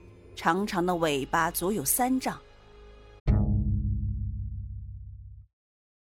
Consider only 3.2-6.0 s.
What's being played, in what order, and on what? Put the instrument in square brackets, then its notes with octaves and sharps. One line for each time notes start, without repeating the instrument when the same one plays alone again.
[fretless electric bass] G1 C2 G#2